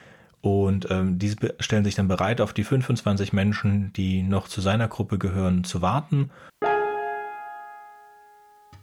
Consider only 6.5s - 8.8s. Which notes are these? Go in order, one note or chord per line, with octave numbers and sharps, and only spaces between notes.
G#4 F5 G#5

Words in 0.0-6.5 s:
Und ähm, diese stellen sich dann bereit, auf die 25 Menschen, die noch zu seiner Gruppe gehören, zu warten